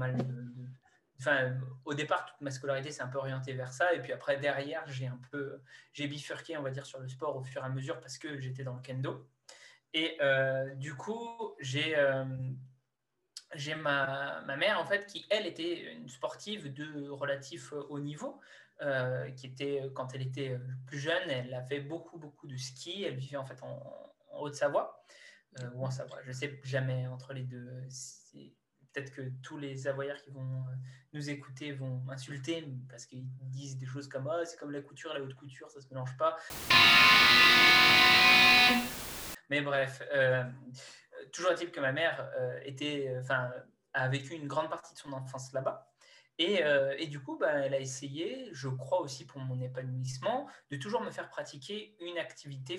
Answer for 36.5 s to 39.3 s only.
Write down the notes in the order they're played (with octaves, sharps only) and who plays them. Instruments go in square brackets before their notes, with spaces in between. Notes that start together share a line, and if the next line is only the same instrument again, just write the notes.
[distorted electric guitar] B3 F4